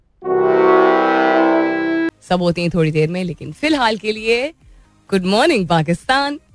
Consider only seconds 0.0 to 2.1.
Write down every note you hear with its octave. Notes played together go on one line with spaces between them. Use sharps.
C2 C3 E3 F#4
E4